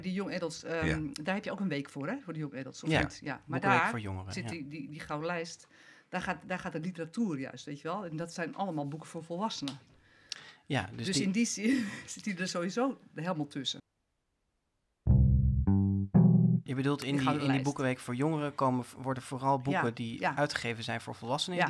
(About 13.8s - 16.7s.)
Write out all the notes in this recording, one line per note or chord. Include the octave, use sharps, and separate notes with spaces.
D1 C2
G2
B2 E3 F#3 G3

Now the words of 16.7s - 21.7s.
je bedoelt in die die, in die boekenweek voor jongeren komen, worden vooral boeken Ja, die ja. uitgegeven zijn voor volwassenen in Ja.